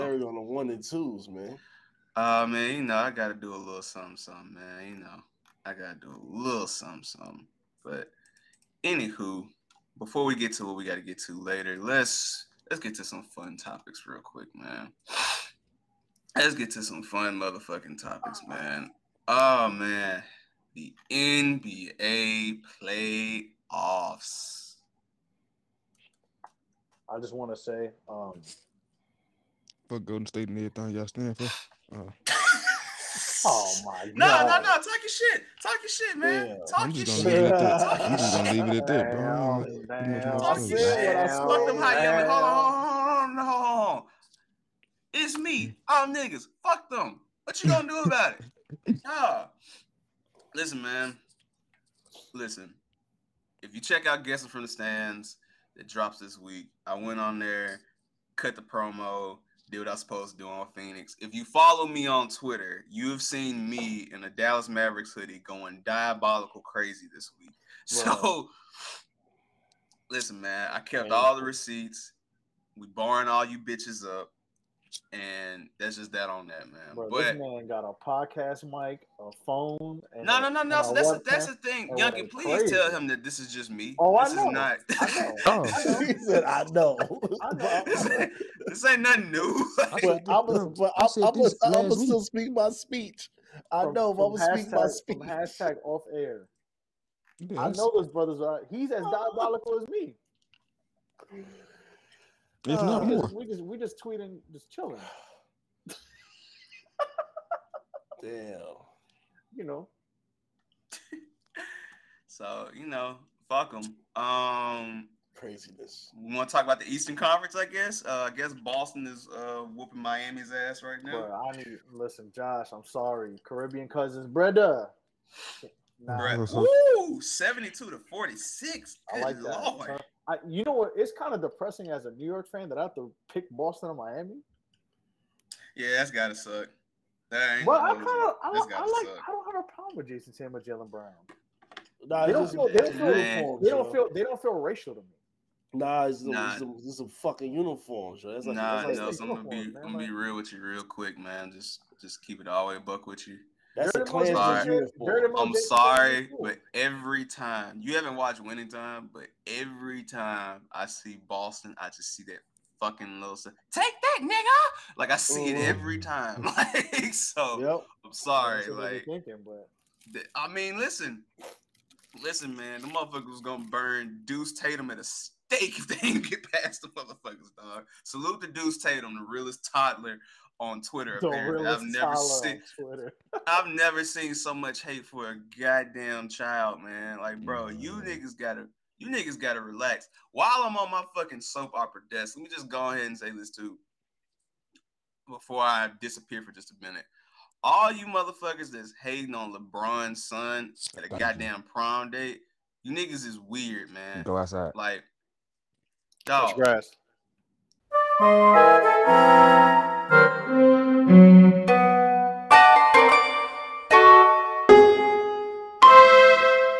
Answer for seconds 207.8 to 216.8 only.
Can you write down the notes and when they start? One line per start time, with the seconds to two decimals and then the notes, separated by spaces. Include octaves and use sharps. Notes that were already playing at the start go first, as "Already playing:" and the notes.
207.93 D5
208.19 G#3 D#5 C6
208.54 E3 A#4 E5 G#5
208.83 A4
209.05 E3 F3 C4 C#4 E4 A#5
210.10 G2 D#3 F#3 A#3 C5 F6
210.47 C4
211.08 F#3
211.68 B3
212.51 D#5 F#5 A5 D6
212.76 C6
212.94 C4 A#4 D5
213.09 D5 D6
213.91 F#4 A4 D#5
214.69 G#4
215.82 C5 E5 C6 C#6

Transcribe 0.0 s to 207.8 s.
Larry on the one and twos, man. Uh man, you know, I gotta do a little something, something, man. You know, I gotta do a little something, something. But anywho, before we get to what we gotta get to later, let's let's get to some fun topics real quick, man. Let's get to some fun motherfucking topics, man. Oh man. the NBA playoffs. I just want to say, um, Fuck Golden State and everything y'all stand for. Uh, oh my No, no, no. Talk your shit. Talk your shit, man. Yeah. Talk I'm your just gonna shit. leave it at that. Talk I'm just gonna leave it at that, bro. Damn, Too damn, Talk your shit. Fuck them high yelling. Hold on, damn. hold on, hold on, hold on. It's me. I'm niggas. Fuck them. What you gonna do about it? Nah. Listen, man. Listen. If you check out Guessing from the Stands, it drops this week. I went on there, cut the promo, did what I was supposed to do on Phoenix. If you follow me on Twitter, you have seen me in a Dallas Mavericks hoodie going diabolical crazy this week. So, listen, man, I kept all the receipts. We barring all you bitches up, and that's just that on that, man. Bro, but this man got a podcast mic, a phone, and no, no, no, no. So that's that's the thing, Oh, Youngin. Please crazy. tell him that this is just me. Oh, I this know. is not. I know. Oh, he said, "I know." I know. this, ain't, this ain't nothing new. I Like, said But I'm this, gonna, but I I'm, I'm, I'm still speak my speech. I From- know if from I'm gonna speak my speech. Hashtag off air. Yeah, I know this brother's. Uh, he's as diabolical as me. If not Uh, we, more. just, we just we just tweeting, just chilling. Damn. You know, so you know, fuck them. Um, Craziness. we want to talk about the Eastern Conference, I guess. Uh, I guess Boston is uh whooping Miami's ass right now. bro. I need listen, Josh. I'm sorry, Caribbean cousins, brother. Nah, Brett, woo, seventy-two to forty-six. I like Good that. Lord. So, I, you know what? It's kind of depressing as a New York fan that I have to pick Boston or Miami. Yeah, that's gotta suck. That But I kind of. I, don't- I like, suck. I don't have a problem with Jayson Tatum or Jaylen Brown. Nah, They don't just, feel, they don't feel, they don't feel, they don't feel racial to me. Nah, it's, Nah. It's, some, it's some fucking uniforms, yo. That's like, nah, that's no, like, so I'm gonna be, man, I'm gonna be real with you real quick, man. Just, just keep it all the way buck with you. That's a They're the most- Klansman's they're- uniform. they're the most- I'm sorry, Tatum is cool. but every time you haven't watched Winning Time, but every time I see Boston, I just see that fucking little stuff. Take that, nigga! Like I see it Mhm. every time. Like so, Yep. I'm sorry. That's what Like thinking, but th- I mean, listen, listen, man. The motherfucker was gonna burn Deuce Tatum at a stake if they didn't get past the motherfuckers, dog. Salute to Deuce Tatum, the realest toddler on Twitter. the Apparently, I've never seen. Twitter. I've never seen so much hate for a goddamn child, man. Like, bro, you Mhm. niggas gotta, you niggas gotta relax. While I'm on my fucking soap opera desk, let me just go ahead and say this too. Before I disappear for just a minute, all you motherfuckers that's hating on LeBron's son at a Thank you. goddamn prom date, you niggas is weird, man. Go outside. Like, Touch dog, grass.